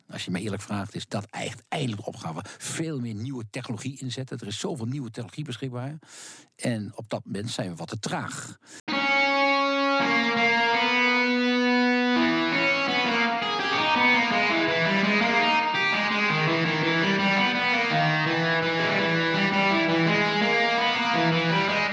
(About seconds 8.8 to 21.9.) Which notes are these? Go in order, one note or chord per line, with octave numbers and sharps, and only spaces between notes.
D#4
C#4
A#3
A#3
B3
E3
C#4
B3
A#3
G#4
G4
C#4
D#4
B3
A#3
G#3
E3
E3
G3
G#3
A#3
D#4
G4
G#3
G#3
D#3
E3
D#3
E3
G3
G3
B3
B3
A#3
D#3
E3
E3
G#3
G3
E3
G3
G3
E3
E3
G#3
A#3
B3
A#3
E3
E3
G3
G#3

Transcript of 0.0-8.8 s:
Als je me eerlijk vraagt, is dat eigenlijk eindelijk de opgave. Veel meer nieuwe technologie inzetten. Er is zoveel nieuwe technologie beschikbaar. En op dat moment zijn we wat te traag.